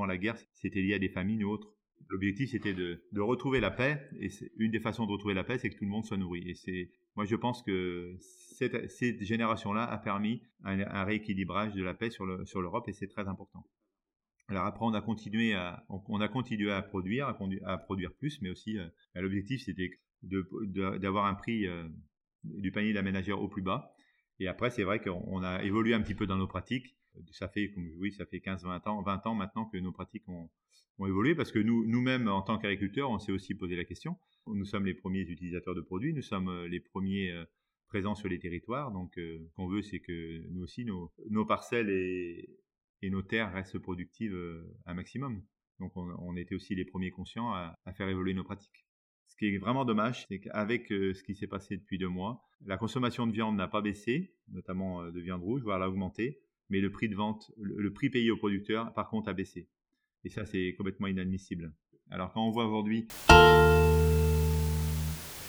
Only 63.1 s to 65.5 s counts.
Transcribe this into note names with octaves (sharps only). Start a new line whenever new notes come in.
D#2 F4 A4 A#4